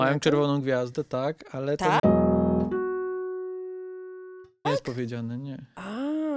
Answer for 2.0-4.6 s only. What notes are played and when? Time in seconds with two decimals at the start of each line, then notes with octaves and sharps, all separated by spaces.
2.03 E1 F#3 D#5
2.71 F#4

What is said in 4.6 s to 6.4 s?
nie jest powiedziane, nie. A.